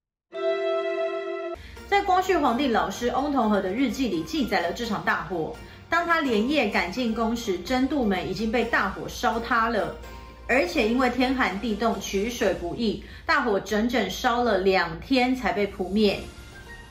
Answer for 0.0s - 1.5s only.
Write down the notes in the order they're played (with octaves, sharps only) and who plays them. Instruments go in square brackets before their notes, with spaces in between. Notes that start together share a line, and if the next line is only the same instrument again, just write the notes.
[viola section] F4 E5 [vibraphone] G4